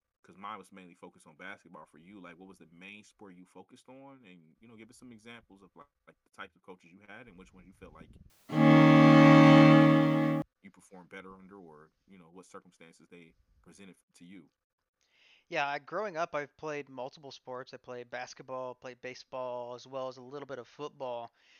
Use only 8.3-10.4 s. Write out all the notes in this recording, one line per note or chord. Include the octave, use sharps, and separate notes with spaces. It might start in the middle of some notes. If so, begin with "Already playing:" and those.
D#3 A#3 C#4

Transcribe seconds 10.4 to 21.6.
you performed better under, or you know, what circumstances they presented to you. Yeah, growing up, I've played multiple sports. I played basketball, played baseball, as well as a little bit of football.